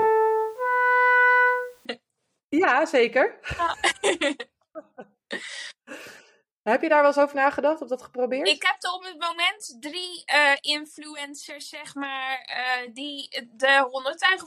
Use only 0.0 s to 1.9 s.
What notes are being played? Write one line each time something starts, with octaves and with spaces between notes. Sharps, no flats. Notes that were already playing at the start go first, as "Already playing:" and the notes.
Already playing: A4
B4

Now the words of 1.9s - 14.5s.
ja, zeker. Ja. Heb je daar wel eens over nagedacht of dat geprobeerd? Ik heb er op het moment drie uh, influencers, zeg maar, uh, die de honderdtuigen